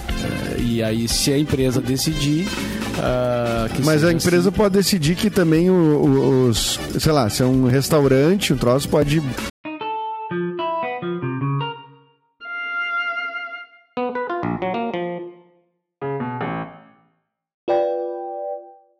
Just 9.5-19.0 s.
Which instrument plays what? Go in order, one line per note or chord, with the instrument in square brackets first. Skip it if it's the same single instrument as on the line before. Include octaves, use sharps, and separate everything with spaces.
[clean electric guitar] D#4
A4
F3
E4
B3
F3
C3
C#3
A#4
[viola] F5
[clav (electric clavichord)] B3
B4
F4
A#1
F#3
A#3
F3
[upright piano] C#3
B2
A1
[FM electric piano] F4 B4 D5 G5